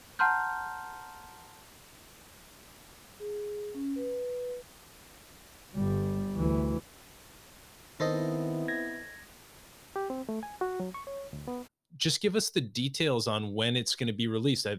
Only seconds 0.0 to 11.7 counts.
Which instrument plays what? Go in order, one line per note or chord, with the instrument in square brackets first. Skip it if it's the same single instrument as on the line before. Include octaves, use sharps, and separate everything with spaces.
[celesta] F#5 A5 A#5 C6 F6 G6
[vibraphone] G#4
C#4
B4
[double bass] G1 G3
D2 E3
[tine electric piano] D#3 [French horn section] B3 C4 E4 [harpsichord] A4 C5 D#5
[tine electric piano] G#6 A#6
[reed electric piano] G4
C4
A3
G#5
F#4
F#3
C#6
C#5
D2
B3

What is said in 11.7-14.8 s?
Just give us the details on when it's going to be released.